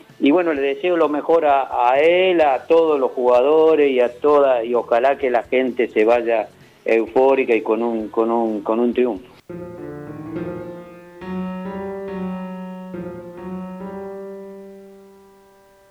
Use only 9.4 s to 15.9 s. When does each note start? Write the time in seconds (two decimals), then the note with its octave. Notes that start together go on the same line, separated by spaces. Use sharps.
9.49 F3
9.78 D3
10.07 D#3
10.26 E3
10.36 F3
11.21 F#3
11.65 G3
12.08 F#3
12.94 F3
13.37 F#3
13.80 G3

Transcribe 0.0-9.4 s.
y bueno, le deseo lo mejor a, a él, a todos los jugadores y a toda, y ojalá que la gente se vaya eufórica y con un, con un, con un triunfo.